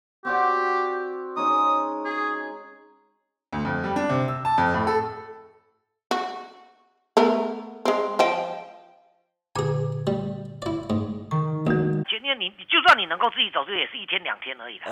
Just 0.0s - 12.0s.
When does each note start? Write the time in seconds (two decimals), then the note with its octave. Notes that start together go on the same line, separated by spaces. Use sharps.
0.25 C4 F#4 G4 D5
1.37 G#3 C#4 D#4 D#6
2.05 G#4
3.53 D2
3.65 F2
3.84 G3
3.96 D4
4.09 C3
4.28 E6
4.45 A5
4.58 F2
4.74 A2
4.87 A4
6.11 F#4
7.17 A3 B3 A#4
7.85 G#3 C4
8.19 F3 D#5 G5
9.56 A#2 D3 G#4 G#5
10.07 G3
10.62 E4 D5
10.90 G#2
11.31 D#3 C#6
11.67 A#1 G#3 F#4